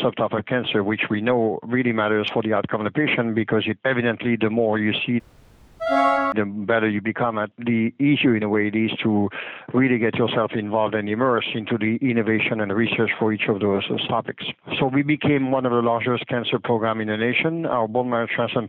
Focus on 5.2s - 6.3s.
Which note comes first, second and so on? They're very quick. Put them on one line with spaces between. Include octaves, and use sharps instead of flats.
E5 F5 C#4 C#5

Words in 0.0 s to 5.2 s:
subtype of cancer, which we know really matters for the outcome of the patient because it evidently the more you see,